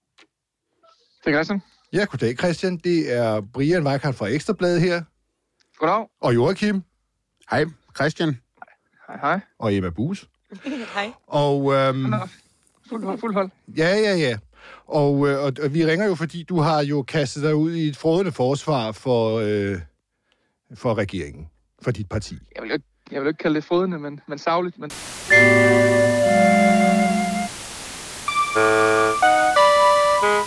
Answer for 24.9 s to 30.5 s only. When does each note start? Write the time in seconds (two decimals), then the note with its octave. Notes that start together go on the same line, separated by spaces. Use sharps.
25.30 A2 B3 F#4 G4 D5 A6 C7
26.25 F#3 G#3 F5
28.28 D6
28.56 A2
29.22 D#4 F#5
29.56 D5 B5
30.23 G#3